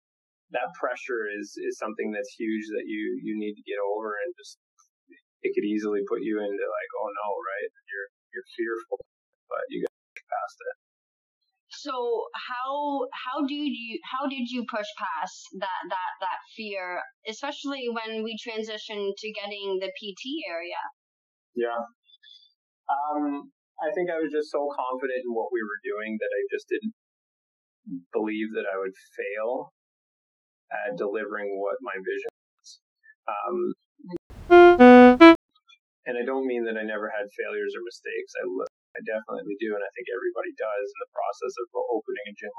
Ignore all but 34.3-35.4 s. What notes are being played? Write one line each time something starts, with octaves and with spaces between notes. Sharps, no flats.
F4
B3
E4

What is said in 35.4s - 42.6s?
and I don't mean that I never had failures or mistakes. I, I definitely do, and I think everybody does in the process of opening a gym